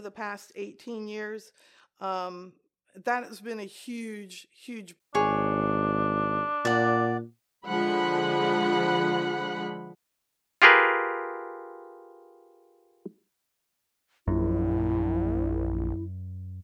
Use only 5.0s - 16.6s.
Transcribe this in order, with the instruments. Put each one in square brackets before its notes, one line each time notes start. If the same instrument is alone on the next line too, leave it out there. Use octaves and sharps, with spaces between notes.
[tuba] G#1 [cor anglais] D4 [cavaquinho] G#4 C#5
[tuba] A#2 [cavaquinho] D5 F#5
[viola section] D3 F3 G#3 F#5 B5
[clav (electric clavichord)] F4 G4 G#4 A#4 B4
[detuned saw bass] A#1 [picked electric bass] F#2 [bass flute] E4